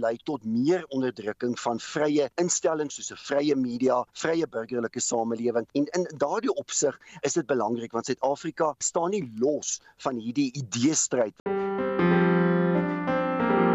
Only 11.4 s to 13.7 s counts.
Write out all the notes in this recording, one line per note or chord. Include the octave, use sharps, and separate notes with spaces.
G3
C4
F3
G3
D4
C4
A#3
G3
F3